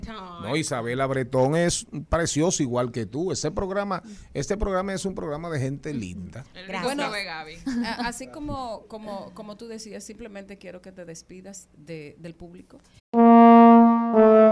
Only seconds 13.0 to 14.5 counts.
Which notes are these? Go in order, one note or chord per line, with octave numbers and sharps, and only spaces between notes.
A#3
A3